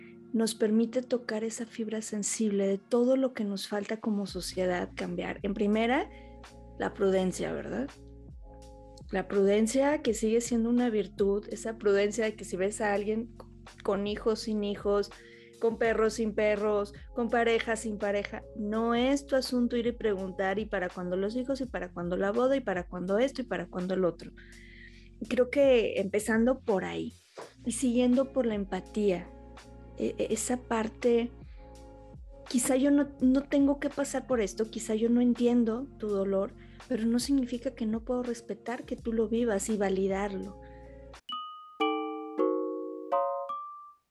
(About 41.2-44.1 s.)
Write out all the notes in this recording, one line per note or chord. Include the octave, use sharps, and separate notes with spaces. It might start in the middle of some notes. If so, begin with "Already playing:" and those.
D#6 F#7
D#4 A4 G5 D6 D7 F#7
D#4 F#4 A#4 C5 C#6
C#5 F5 A#5 C6 D#6
D6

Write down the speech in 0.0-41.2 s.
nos permite tocar esa fibra sensible de todo lo que nos falta como sociedad cambiar. En primera, la prudencia, ¿verdad? La prudencia que sigue siendo una virtud, esa prudencia de que si ves a alguien con hijos, sin hijos, con perros, sin perros, con pareja, sin pareja, no es tu asunto ir y preguntar y para cuándo los hijos y para cuándo la boda y para cuándo esto y para cuándo el otro. Creo que empezando por ahí y siguiendo por la empatía, esa parte, quizá yo no, no tengo que pasar por esto, quizá yo no entiendo tu dolor, pero no significa que no puedo respetar que tú lo vivas y validarlo.